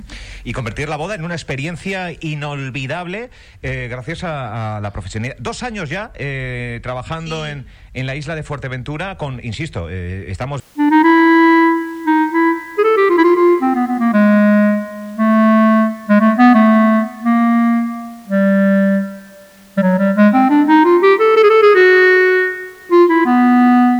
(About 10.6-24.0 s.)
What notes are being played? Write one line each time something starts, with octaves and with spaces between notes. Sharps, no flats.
D4
D#4
E4
D#4
E4
G#4
A4
G4
F4
E4
F4
F4
C4
B3
B3
A#3
G#3
A3
G#3
A3
B3
A3
A#3
G3
G3
F#3
G3
G#3
C4
D4
D#4
F4
G4
A4
A4
G#4
A4
G#4
F#4
F4
E4
B3